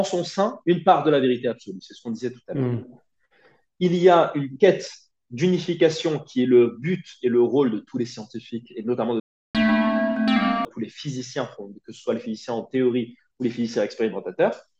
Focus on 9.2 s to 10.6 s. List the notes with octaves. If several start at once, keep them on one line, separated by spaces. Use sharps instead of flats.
A3 A#3 D4
A#3 D4
C4
A#3
A3
C4
G3 A#3